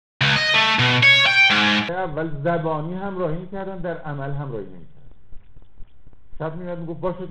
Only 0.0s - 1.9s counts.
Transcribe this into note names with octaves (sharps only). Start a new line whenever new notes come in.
C#2
D#5
A3
B2
C#5
G5
G#2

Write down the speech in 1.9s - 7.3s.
اول زبانی همراهی می‌کردن در عمل همراهی نمی‌کردن. شب میاد می‌گفت باشد